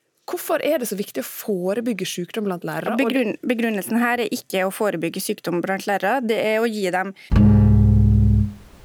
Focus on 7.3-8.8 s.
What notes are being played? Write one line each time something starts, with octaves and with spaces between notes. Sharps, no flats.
C2 G#2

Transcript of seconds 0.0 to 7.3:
Hvorfor er det så viktig å forebygge sykdom blant lærere? Begrunn, begrunnelsen her er ikke å forebygge sykdom blant lærere, det er å gi dem